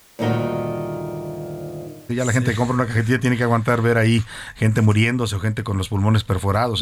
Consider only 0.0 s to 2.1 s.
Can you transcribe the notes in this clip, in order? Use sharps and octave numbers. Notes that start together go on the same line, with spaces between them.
D2 G2 A#2 D#3 D#4 F#4